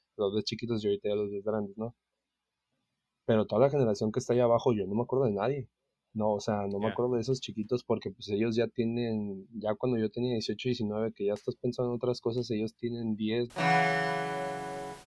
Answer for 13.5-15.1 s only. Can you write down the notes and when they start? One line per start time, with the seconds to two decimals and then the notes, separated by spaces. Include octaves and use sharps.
13.56 C#3 E3 F#3